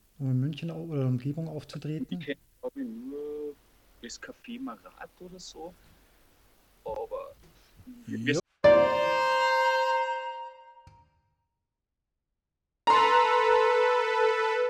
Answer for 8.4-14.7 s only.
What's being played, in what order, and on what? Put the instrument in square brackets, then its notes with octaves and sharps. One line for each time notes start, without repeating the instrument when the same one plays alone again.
[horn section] C5 [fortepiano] D5 [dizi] A#5
[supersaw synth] A4 B4 [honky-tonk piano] A#5 C6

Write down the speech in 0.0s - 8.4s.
um in München oder Umgebung Ich aufzutreten? kenne, glaube ich, nur das Café Marat oder so. Aber wir, wir Ja.